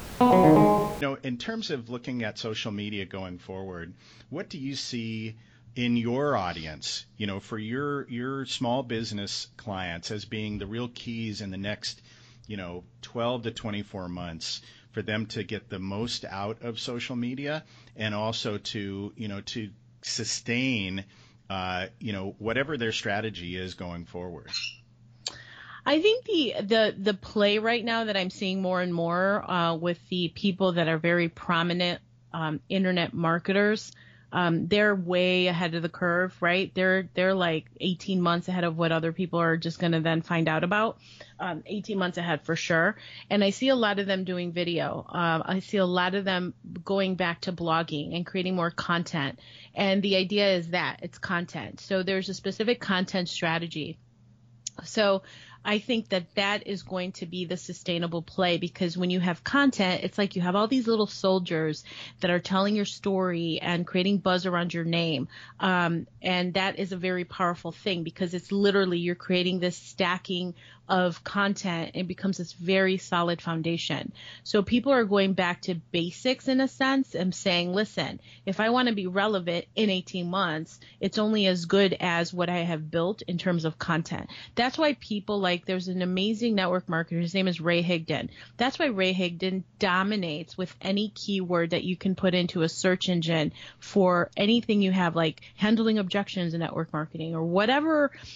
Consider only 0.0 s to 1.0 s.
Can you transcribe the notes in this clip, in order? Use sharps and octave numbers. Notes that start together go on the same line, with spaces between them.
B3
F#3
D#3
G#3